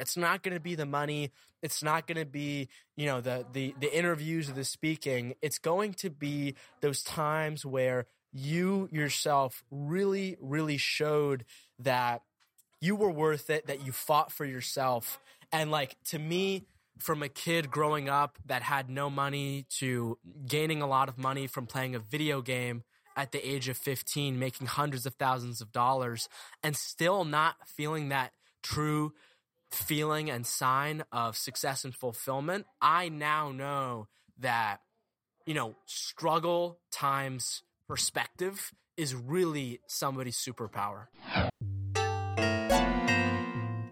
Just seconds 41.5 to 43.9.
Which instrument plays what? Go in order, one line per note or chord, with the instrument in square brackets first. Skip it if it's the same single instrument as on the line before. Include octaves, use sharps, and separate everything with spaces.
[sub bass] G2
[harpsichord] G4 [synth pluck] A4
[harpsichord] A2 A#4
[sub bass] F1 [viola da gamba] F3 A#3 B3 [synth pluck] C#5 F#5 A5
[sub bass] G2 [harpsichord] C5 A#5
[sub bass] A2